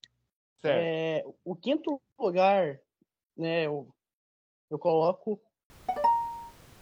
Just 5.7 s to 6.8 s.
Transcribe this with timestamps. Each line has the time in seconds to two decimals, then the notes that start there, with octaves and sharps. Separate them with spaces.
5.88 F#5
5.96 D5
6.04 A#5